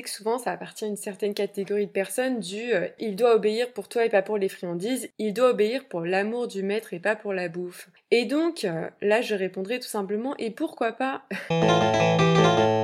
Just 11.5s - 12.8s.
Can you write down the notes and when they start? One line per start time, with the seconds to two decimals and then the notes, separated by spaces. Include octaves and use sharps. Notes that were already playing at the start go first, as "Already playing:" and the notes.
Already playing: E3
11.62 A2
11.69 F4
11.81 A2
11.94 E4
12.00 E3
12.19 E3 G4
12.35 A2 G4
12.44 F4
12.57 A2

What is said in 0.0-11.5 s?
que souvent ça appartient à une certaine catégorie de personnes du euh, il doit obéir pour toi et pas pour les friandises, il doit obéir pour l'amour du maître et pas pour la bouffe. Et donc euh, là je répondrai tout simplement et pourquoi pas?